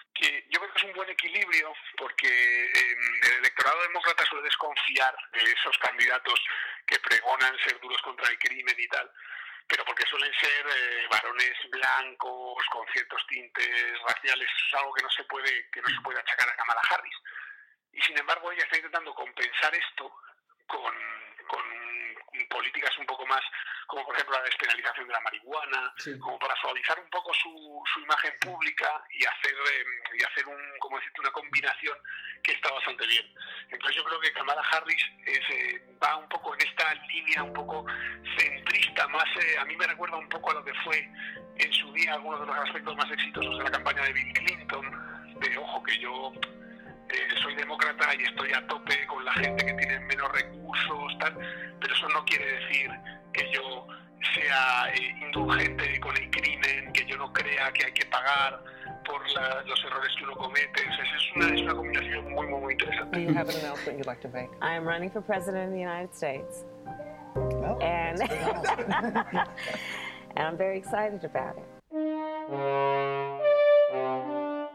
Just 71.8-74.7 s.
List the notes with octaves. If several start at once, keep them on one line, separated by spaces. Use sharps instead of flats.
D#4
C#3
D5
C3
D4